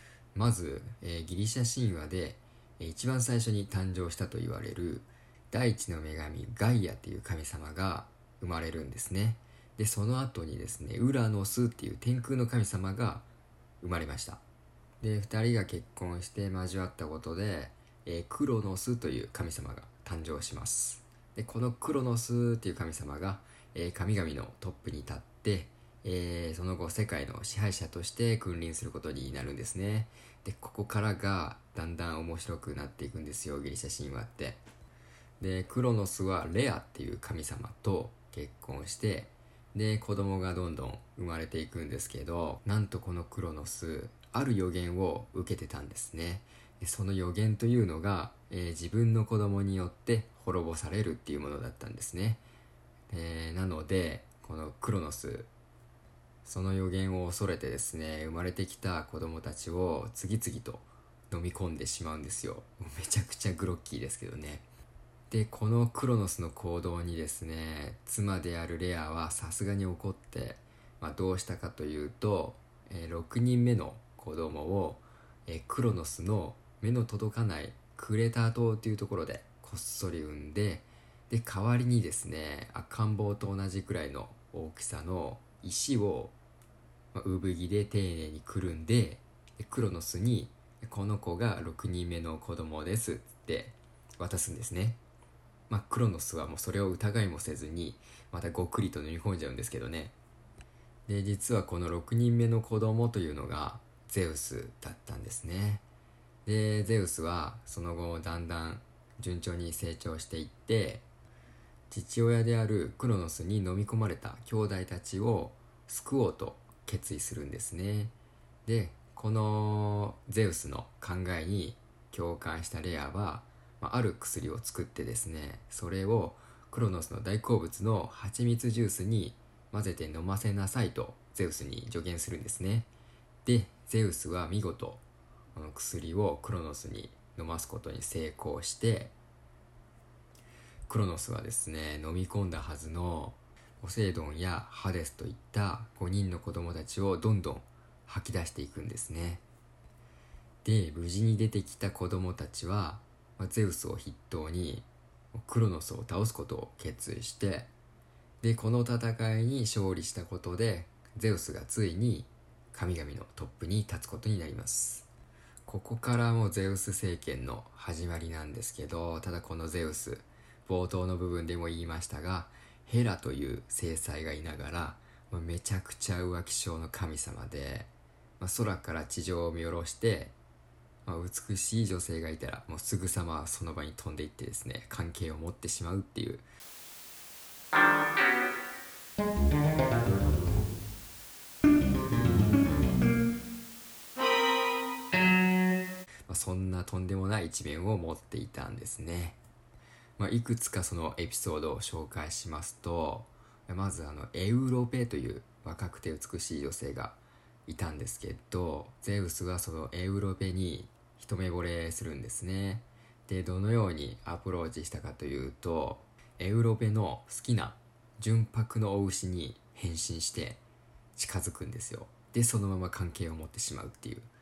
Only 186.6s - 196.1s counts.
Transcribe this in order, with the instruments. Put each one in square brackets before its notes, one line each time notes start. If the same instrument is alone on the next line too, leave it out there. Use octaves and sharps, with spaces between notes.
[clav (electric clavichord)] D#3 F3 G3 D4 A4
B3 C#4 F#4 G4
[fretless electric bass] G#3
C#2
D3
D#3
C3
A#2
G2
D2
F2
G#1
[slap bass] D4
C2
C3
A#2
F2
G#2
C#4
D2
B1
A#3
[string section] C4 A#4 B5 D#6
[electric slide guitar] F#3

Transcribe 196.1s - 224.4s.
まあ、そんなとんでもない一面を持っていたんですね。まあ、いくつかそのエピソードを紹介しますと、まずあの、エウロペという若くて美しい女性がいたんですけど、ゼウスはそのエウロペに一目惚れするんですね。で、どのようにアプローチしたかというと、エウロペの好きな純白のお牛に変身して近づくんですよ。で、そのまま関係を持ってしまうっていう、